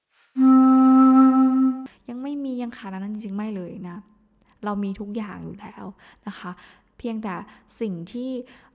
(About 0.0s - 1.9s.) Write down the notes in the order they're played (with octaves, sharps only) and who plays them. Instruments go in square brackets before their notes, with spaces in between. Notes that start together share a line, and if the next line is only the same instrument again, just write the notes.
[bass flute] C4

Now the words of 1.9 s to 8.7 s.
ยังไม่มียังขาดนั้นจริงๆไม่เลยนะเรามีทุกอย่างอยู่แล้วนะคะเพียงแต่สิ่งที่